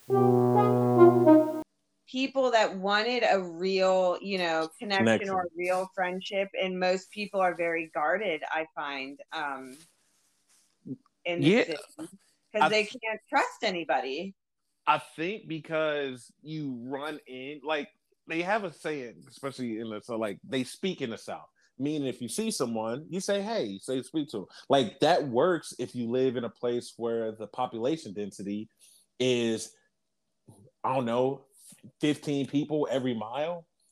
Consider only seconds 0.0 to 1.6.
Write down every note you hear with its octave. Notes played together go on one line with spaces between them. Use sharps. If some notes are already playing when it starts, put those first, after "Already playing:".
B2 G4
G#4
F4
D#4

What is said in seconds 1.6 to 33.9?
people that wanted a real, you know, connection, connection. or real friendship, and most people are very guarded. I find um, in yeah. because they can't trust anybody. I think because you run in like they have a saying, especially in the so like they speak in the South. Meaning, if you see someone, you say, "Hey," say, "Speak to them." Like that works if you live in a place where the population density is, I don't know, 15 people every mile.